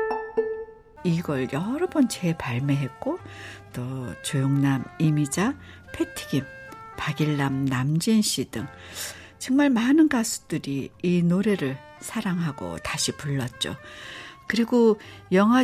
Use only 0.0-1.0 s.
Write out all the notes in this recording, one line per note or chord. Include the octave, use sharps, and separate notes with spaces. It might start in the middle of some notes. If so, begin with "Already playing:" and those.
Already playing: A4
A5
A4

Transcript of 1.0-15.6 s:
이걸 여러 번 재발매했고, 또 조용남, 이미자, 패티김, 박일남, 남진 씨등 정말 많은 가수들이 이 노래를 사랑하고 다시 불렀죠. 그리고 영화